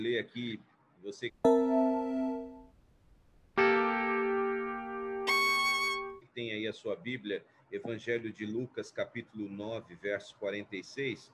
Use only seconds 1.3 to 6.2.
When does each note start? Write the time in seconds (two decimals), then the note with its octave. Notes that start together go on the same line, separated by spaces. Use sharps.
1.44 C4 A#4 E5 A5
3.58 A#3 G4 A4
5.27 C#6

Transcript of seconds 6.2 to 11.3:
que tem aí a sua Bíblia, Evangelho de Lucas, capítulo 9, verso 46,